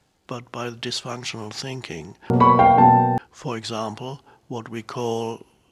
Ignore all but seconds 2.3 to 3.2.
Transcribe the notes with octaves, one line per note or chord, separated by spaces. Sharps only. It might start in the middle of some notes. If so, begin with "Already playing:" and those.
Already playing: B2 F#3 A#3
B5 C#6
F5 G5
B2 F#3 A#3 G5 A5